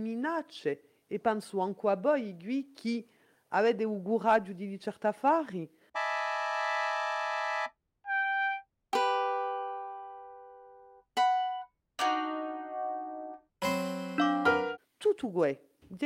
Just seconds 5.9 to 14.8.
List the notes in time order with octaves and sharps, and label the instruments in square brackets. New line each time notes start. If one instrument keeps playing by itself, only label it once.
[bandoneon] D#5 E5 G#5 A5 B5 D6
[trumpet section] G5
[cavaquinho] G4 B4
F#5 B5
[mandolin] D4 D#4 F#4
[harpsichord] F#3 C4 C5 [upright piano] B5
[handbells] D4 F5 D6
[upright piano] A#4 B4 F6 [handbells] F#5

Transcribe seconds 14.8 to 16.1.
tutto questo